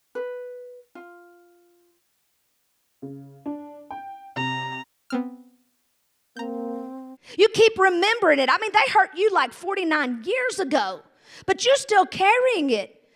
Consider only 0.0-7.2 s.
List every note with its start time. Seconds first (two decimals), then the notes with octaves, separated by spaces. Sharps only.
0.15 B4
0.95 F4
3.02 C#3
3.46 D4
3.90 G5
4.36 C3 A#5
5.10 B3 C4 F6
6.37 A#3 C4 A#5 G6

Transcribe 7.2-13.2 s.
You keep remembering it. I mean, they hurt you like 49 years ago, but you're still carrying it.